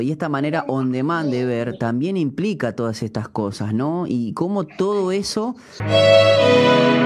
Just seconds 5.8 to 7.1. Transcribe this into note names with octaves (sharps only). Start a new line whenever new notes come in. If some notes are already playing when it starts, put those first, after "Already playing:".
Already playing: G#2 D#3 F#3
C#5 E5
C#3 E3 G#3 B3 B4 D#5